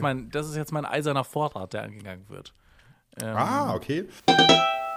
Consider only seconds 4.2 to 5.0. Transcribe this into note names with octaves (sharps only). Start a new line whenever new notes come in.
G5
G5
E5